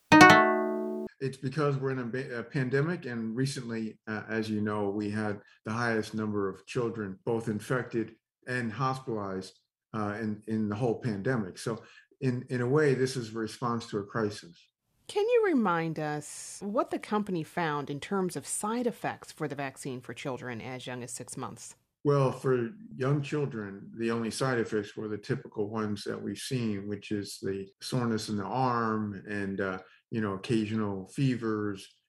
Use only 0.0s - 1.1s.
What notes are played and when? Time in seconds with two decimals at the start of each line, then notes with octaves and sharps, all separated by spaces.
0.12 D#4
0.21 F#4
0.30 A3